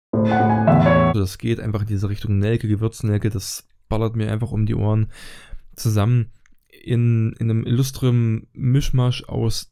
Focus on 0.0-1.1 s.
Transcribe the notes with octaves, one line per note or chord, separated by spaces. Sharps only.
A2 C5
F#5
A2
G#5
E2 E5
C#5